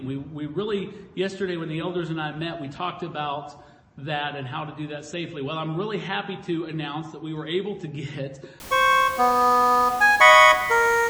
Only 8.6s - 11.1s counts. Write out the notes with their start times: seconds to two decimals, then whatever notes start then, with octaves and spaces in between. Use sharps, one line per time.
8.71 C5 C#6
9.18 B3
10.00 G#5
10.20 D#5 F#5 B5 C#6
10.70 A#4